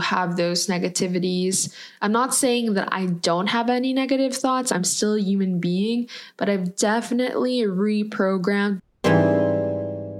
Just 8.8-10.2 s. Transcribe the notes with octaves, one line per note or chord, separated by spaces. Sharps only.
G#2 E3 G3 C4